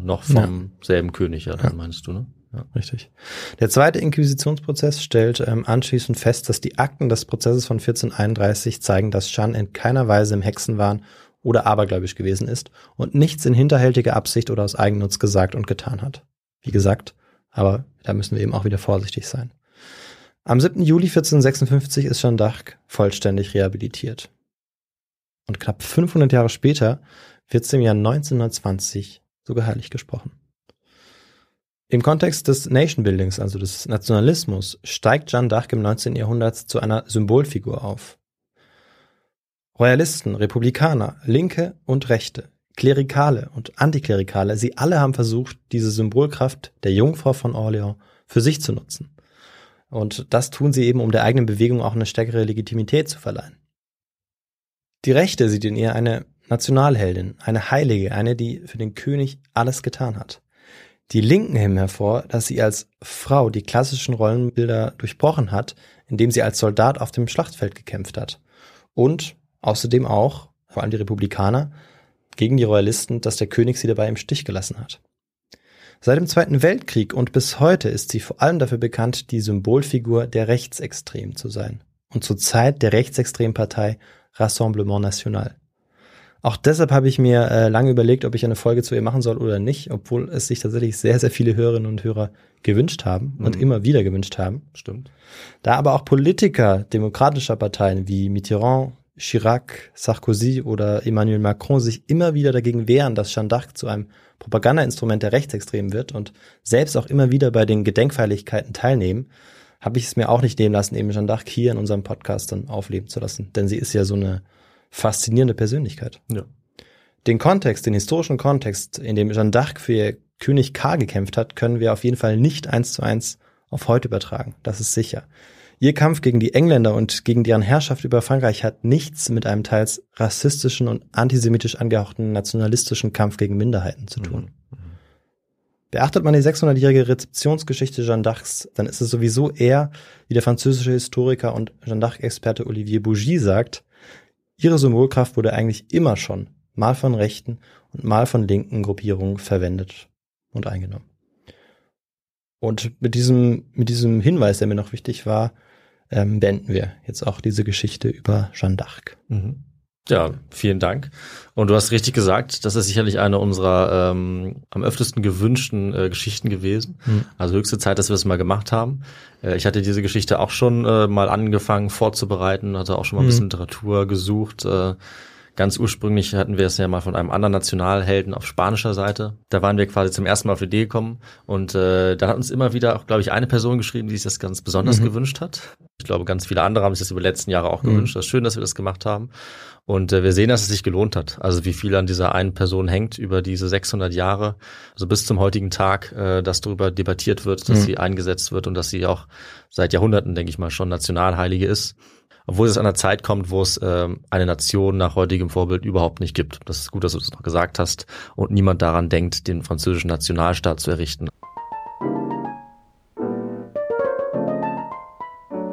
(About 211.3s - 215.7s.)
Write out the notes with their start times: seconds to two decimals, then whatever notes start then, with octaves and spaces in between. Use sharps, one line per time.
211.43 C6
211.57 A#5
211.72 A5
211.86 A#5
212.01 C#3 E3 G3 A#3 D#4 B5
212.15 A5
212.31 A#5
212.45 G#5
213.17 A#2 G3 B3 E4 A4
213.76 D5
213.90 A#4
213.99 C#5
214.05 C5
214.19 C#5
214.33 C#3 F3 A3 C4 D5
214.48 D#5
214.63 A5
214.77 A#5
214.92 C6
215.21 B5
215.50 F#3 A3 D4